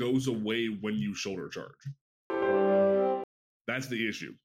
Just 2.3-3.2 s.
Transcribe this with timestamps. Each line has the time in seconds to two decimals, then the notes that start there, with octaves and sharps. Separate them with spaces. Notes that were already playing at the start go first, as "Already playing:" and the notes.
Already playing: E4 G4 A4 C5
2.42 G2 G4 C5
2.67 G3
2.92 C4